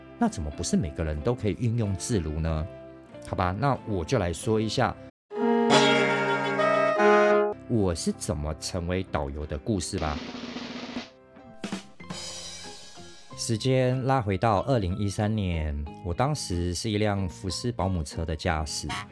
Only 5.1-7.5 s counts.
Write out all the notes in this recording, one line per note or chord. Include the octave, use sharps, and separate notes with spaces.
A#3 G#4
C#3 G3 A#4
A#5
D#5 E5
G#3 F4 G#4 D#5 F#5 G#5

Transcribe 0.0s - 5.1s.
那怎么不是每个人都可以运用自如呢？好吧，那我就来说一下